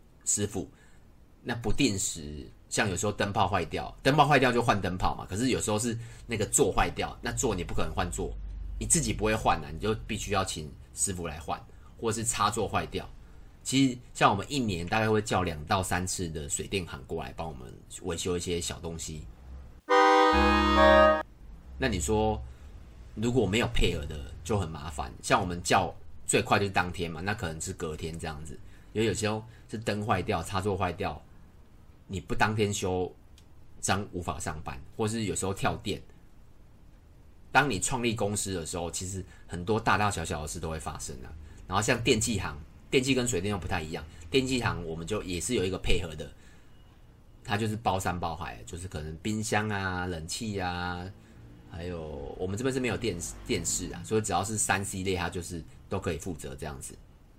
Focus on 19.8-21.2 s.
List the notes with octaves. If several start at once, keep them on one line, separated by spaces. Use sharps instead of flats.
D#4 G4 B4 C6
C#2 G#5
C#5 D#5 G5 A#5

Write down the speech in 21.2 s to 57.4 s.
那你说，如果没有配合的就很麻烦。像我们叫最快就是当天嘛，那可能是隔天这样子。因为有时候是灯坏掉、插座坏掉，你不当天修，将无法上班，或是有时候跳电。当你创立公司的时候，其实很多大大小小的事都会发生啊。然后像电器行。电器跟水电又不太一样，电器行我们就也是有一个配合的，它就是包山包海，就是可能冰箱啊、冷气啊，还有我们这边是没有电电视啊，所以只要是三 C 类，它就是都可以负责这样子。